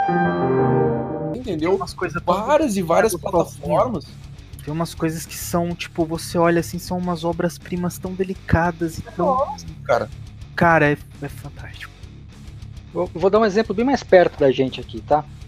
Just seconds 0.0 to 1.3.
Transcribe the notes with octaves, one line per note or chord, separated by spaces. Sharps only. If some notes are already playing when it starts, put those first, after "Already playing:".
Already playing: G5
F3
F2
C3
D#2
A#3
D4
D#3